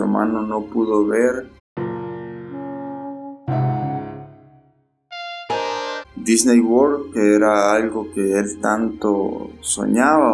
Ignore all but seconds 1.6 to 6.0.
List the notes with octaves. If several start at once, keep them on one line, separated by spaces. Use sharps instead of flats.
F#1 A#2
C#4
C#2 G#2 C3 E5 F#5
C#3
F5
D4 A#4 C5 D#5 G#5